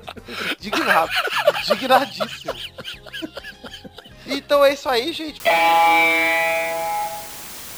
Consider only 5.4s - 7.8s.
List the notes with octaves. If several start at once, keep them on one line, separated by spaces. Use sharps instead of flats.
E5 G#5